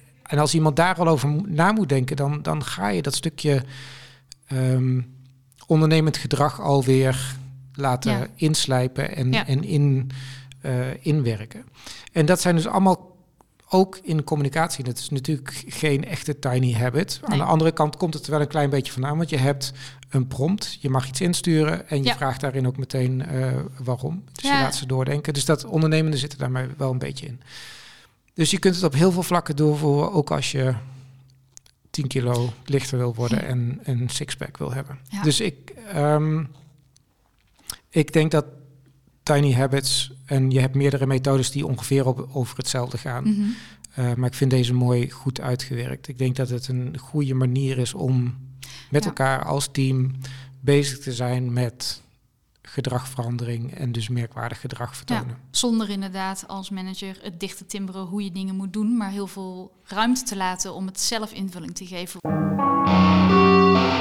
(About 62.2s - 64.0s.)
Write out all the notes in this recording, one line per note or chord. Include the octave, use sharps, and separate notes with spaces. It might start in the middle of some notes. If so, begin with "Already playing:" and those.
G2 D#3
E3 C#4
F#2 F#3 D#4
F#2 F#4 G4
C4 B4 E5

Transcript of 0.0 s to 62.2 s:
En als iemand daar al over na moet denken, dan, dan ga je dat stukje ehm, ondernemend gedrag alweer laten Ja. inslijpen en, Ja. en in, eh, inwerken. En dat zijn dus allemaal ook in communicatie. Dat is natuurlijk geen echte tiny habit. Aan de andere kant komt het er wel een klein beetje vandaan, want je hebt een prompt, je mag iets insturen en je Ja. vraagt daarin ook meteen eh, waarom. Dus Ja. je laat ze doordenken. Dus dat ondernemende zit er daarmee wel een beetje in. Dus je kunt het op heel veel vlakken doorvoeren, ook als je 10 kilo lichter wil worden en een sixpack wil hebben. Ja. Dus ik, ehm, ik denk dat tiny habits, en je hebt meerdere methodes die ongeveer op, over hetzelfde gaan. Mhm. Uh, maar ik vind deze mooi goed uitgewerkt. Ik denk dat het een goede manier is om met Ja. elkaar als team bezig te zijn met gedragverandering en dus merkwaardig gedrag vertonen. Zonder inderdaad als manager het dicht te timmeren hoe je dingen moet doen, maar heel veel ruimte te laten om het zelf invulling te geven.